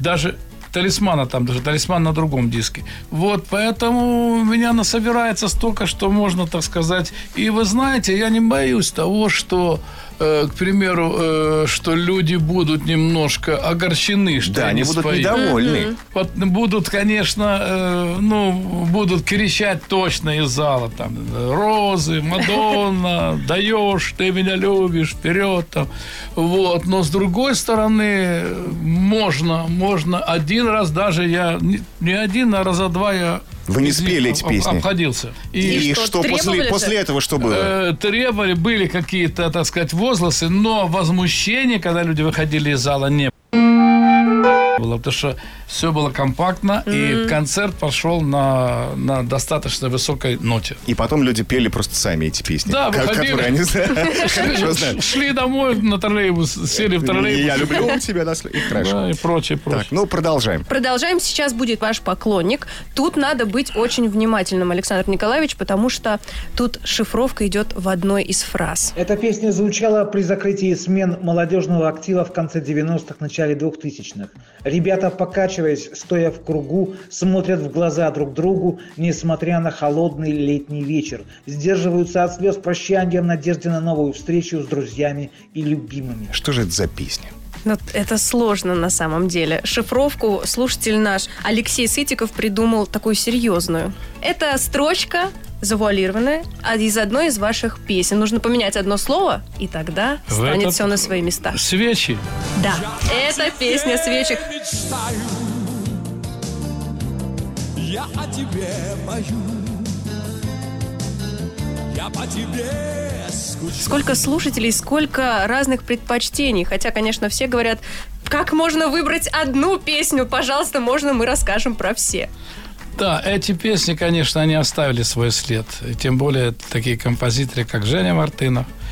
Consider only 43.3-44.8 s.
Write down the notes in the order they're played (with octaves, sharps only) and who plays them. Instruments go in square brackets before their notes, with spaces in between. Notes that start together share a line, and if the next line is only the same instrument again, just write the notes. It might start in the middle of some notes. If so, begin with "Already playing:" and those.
[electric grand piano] A#3
[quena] G5
G5
A4
[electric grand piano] B4 [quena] G5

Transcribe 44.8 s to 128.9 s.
было, потому что все было компактно, и концерт пошел на, на достаточно высокой ноте. И потом люди пели просто сами эти песни. Да, выходили. которые они. Шли домой на троллейбус, сели в троллейбус. Я люблю тебя след- И хорошо. Да, и прочее, Так, прочее. ну продолжаем. Продолжаем. Сейчас будет ваш поклонник. Тут надо быть очень внимательным, Александр Николаевич, потому что тут шифровка идет в одной из фраз. Эта песня звучала при закрытии смен молодежного актива в конце 90-х, начале 2000-х. Ребята, покачиваясь, стоя в кругу, смотрят в глаза друг другу, несмотря на холодный летний вечер. Сдерживаются от слез прощания в надежде на новую встречу с друзьями и любимыми. Что же это за песня? Ну, это сложно на самом деле. Шифровку слушатель наш Алексей Сытиков придумал такую серьезную. Это строчка завуалированная а из одной из ваших песен. Нужно поменять одно слово, и тогда В станет все на свои места. Свечи. Да, это песня свечек. мечтаю, я о тебе пою, я по тебе. Сколько слушателей, сколько разных предпочтений. Хотя, конечно, все говорят, как можно выбрать одну песню? Пожалуйста, можно мы расскажем про все. Да, эти песни, конечно, они оставили свой след. И тем более такие композиторы, как Женя Мартынов.